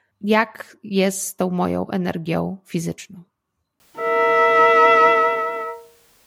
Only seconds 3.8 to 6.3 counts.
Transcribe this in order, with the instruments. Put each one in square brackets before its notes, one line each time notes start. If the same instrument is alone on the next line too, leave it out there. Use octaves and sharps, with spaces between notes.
[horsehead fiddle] A#4 E5